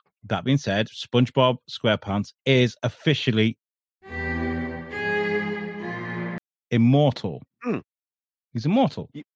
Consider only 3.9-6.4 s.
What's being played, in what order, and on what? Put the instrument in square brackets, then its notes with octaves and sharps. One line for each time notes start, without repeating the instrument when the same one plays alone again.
[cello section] E2 C3 E3 G4
G#2 F3 G#3 G#4
A#2 F3 G#3 F4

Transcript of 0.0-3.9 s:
that being said, SpongeBob SquarePants is officially